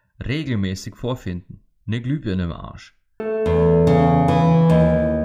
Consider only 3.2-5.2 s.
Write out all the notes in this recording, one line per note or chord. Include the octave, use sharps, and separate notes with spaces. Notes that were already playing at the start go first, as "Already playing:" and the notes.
Already playing: A3
E2
C#3
E3
D#2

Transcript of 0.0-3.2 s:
regelmäßig vorfinden. Eine Glühbirne im Arsch.